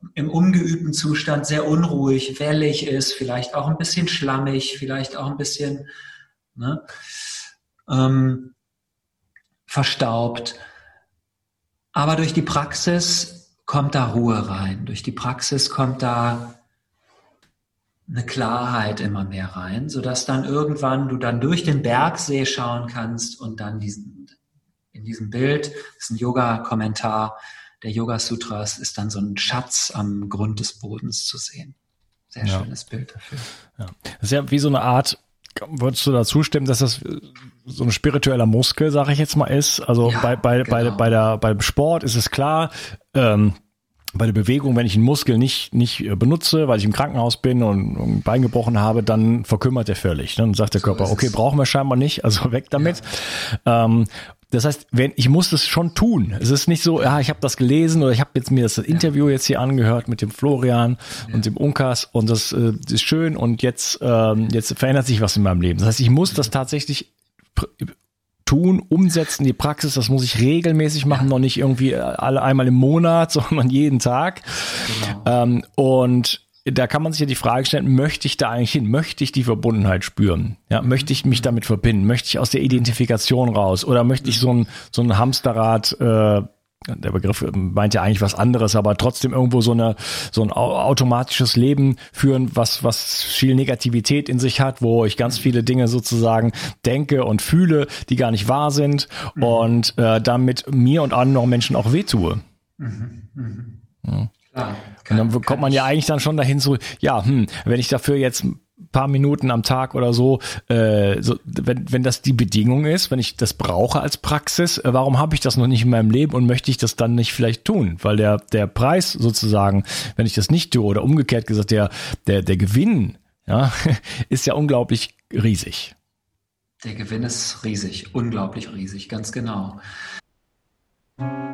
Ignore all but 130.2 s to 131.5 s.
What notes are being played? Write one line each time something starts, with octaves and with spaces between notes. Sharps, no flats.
C3 C#4